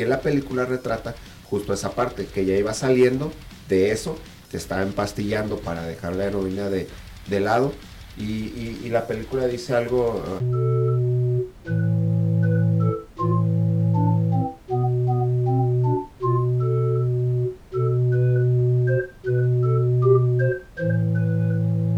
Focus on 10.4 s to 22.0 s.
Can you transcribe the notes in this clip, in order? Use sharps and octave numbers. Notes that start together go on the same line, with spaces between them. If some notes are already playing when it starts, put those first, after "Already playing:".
Already playing: B2
A4
A2 E3 B4
B4
A4
A2 E3 F4
D4
C4
B2 B3
B3
C4
D4
B2 F4
A4
B2 A4
B4
C5
B2 B4
A4
G4
C5
A2 E3 C5
B4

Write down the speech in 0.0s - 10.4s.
en la película retrata justo esa parte que ya iba saliendo de eso te estaba empastillando para dejar la heroína de, de lado y, y- y la película dice algo